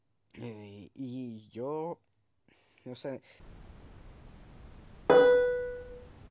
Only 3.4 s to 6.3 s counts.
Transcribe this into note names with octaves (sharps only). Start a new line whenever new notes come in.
B4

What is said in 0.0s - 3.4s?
eh, y yo o sea,